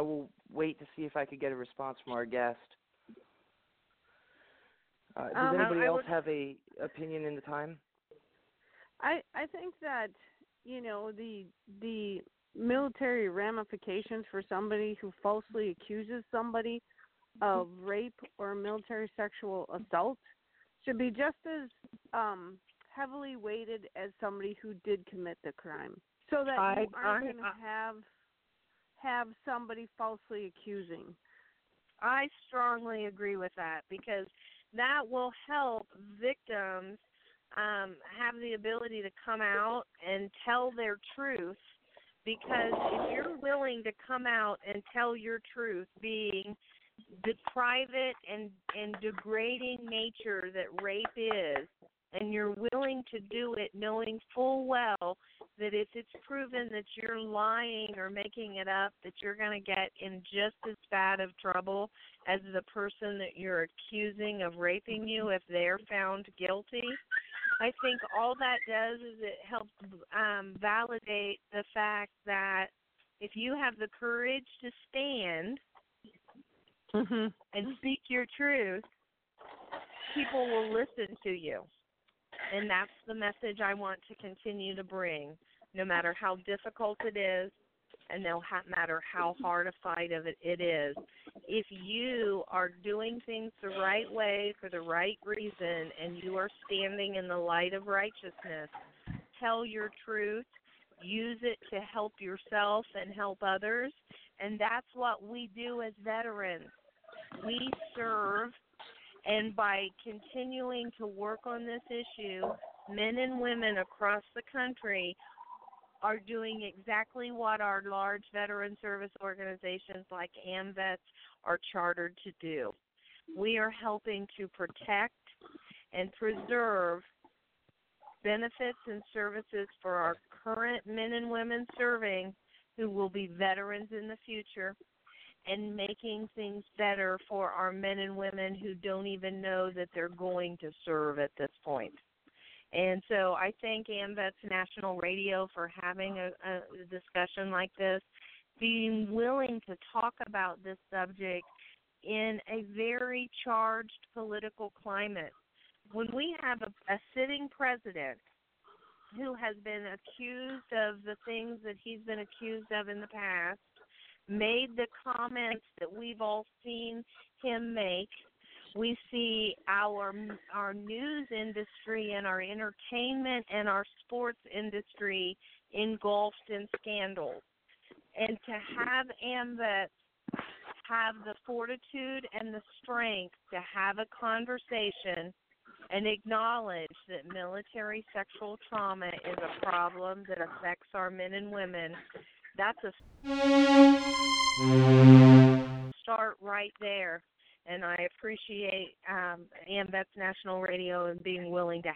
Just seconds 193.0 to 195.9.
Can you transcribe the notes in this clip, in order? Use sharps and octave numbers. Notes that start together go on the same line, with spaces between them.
C#4
C6
C3